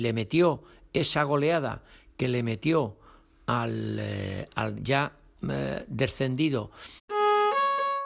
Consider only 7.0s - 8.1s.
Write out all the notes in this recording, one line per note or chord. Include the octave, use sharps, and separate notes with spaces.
G#4
C#5